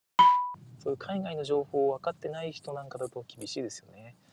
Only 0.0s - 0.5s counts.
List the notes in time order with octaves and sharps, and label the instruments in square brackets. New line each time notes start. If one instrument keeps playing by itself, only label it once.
[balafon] B5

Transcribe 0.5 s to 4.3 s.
そういう海外の情報を分かってない人なんかだと厳しいですよね。